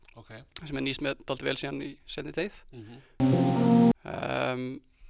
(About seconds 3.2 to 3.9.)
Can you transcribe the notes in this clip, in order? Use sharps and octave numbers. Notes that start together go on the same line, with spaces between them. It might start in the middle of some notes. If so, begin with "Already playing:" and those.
Already playing: C3 C#4
F3
A#3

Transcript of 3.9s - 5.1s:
um,